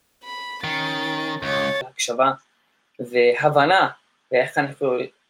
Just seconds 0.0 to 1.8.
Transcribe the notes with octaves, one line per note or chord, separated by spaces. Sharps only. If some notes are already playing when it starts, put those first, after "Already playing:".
B5
D#3 C#4 A6
C#2 C#5 A6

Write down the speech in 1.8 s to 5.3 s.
הקשבה והבנה, ואיך אנחנו,